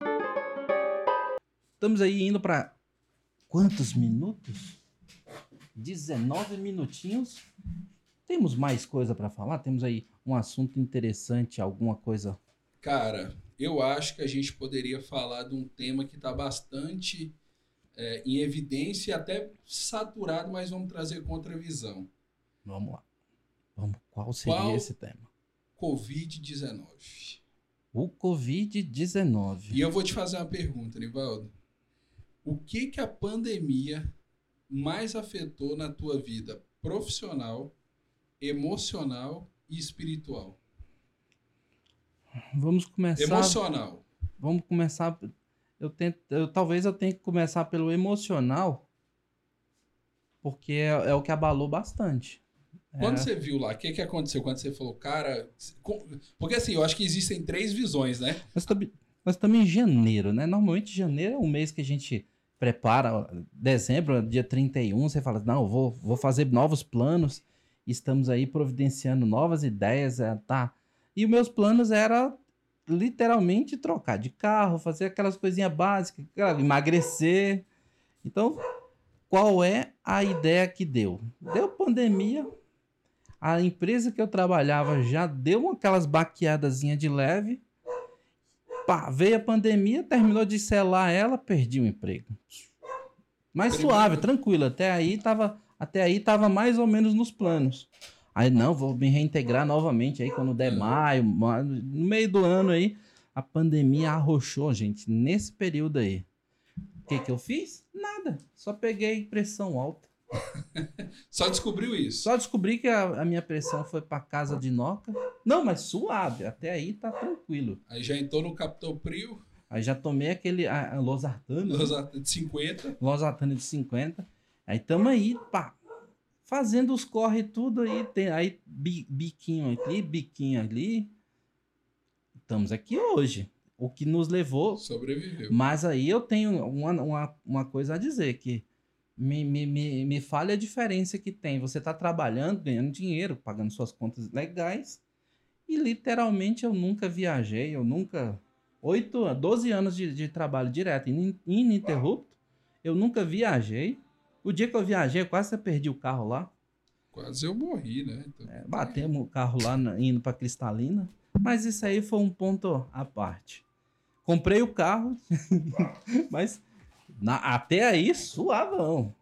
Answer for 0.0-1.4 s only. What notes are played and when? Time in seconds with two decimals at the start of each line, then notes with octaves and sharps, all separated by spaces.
0.01 D4 A4
0.19 G#4 C5
0.36 C#5
0.56 C#4
0.69 G4 G#4 C#5 D5
1.07 G#4 C5 A5 B5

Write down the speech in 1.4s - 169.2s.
estamos aí indo pra quantos minutos? 19 minutinhos. Temos mais coisa pra falar? Temos aí um assunto interessante, alguma coisa. Cara, eu acho que a gente poderia falar de um tema que está bastante é, em evidência e até saturado, mas vamos trazer contravisão. Vamos lá. Vamos, qual seria Qual? esse tema? Covid-19. O Covid-19. E eu vou te fazer uma pergunta, Nivaldo. O que que a pandemia mais afetou na tua vida profissional, emocional e espiritual? Vamos começar. Emocional. Vamos começar. Eu tento, eu, talvez eu tenha que começar pelo emocional, porque é, é o que abalou bastante. Quando É. você viu lá, o que, que aconteceu quando você falou, cara. Porque assim, eu acho que existem três visões, né? Nós estamos nós estamos em janeiro, né? Normalmente janeiro é um mês que a gente prepara. Dezembro, dia 31, você fala, não, eu vou, vou fazer novos planos. Estamos aí providenciando novas ideias, é, tá? E os meus planos era literalmente trocar de carro, fazer aquelas coisinhas básicas, emagrecer. Então, qual é a ideia que deu? Deu pandemia. A empresa que eu trabalhava já deu aquelas baqueadazinhas de leve. Pá, veio a pandemia, terminou de selar ela, perdi o emprego. Mais suave, tranquilo. Até aí tava, até aí tava mais ou menos nos planos. Aí não, vou me reintegrar novamente aí quando der maio, ma- no meio do ano aí, a pandemia arrochou, gente, nesse período aí. O que que eu fiz? Nada. Só peguei pressão alta. Só descobriu isso. Só descobri que a, a minha pressão foi pra casa de Noca. Não, mas suave. Até aí tá tranquilo. Aí já entrou no Capitão Prio, Aí já tomei aquele a, a losartano. de 50. Losartano de 50. Aí tamo aí, pá. Fazendo os corre tudo aí. Tem aí bi- biquinho aqui, biquinho ali. estamos aqui hoje. O que nos levou. Sobreviveu. Mas aí eu tenho uma, uma, uma coisa a dizer: que me, me, me, me fale a diferença que tem. Você está trabalhando, ganhando dinheiro, pagando suas contas legais. E literalmente eu nunca viajei, eu nunca. 8, 12 anos de, de trabalho direto, ininterrupto. Eu nunca viajei. O dia que eu viajei, eu quase perdi o carro lá. Quase eu morri, né? Então, É, batemos o carro lá na- indo para Cristalina. Mas isso aí foi um ponto à parte. Comprei o carro, mas na- até aí suavão.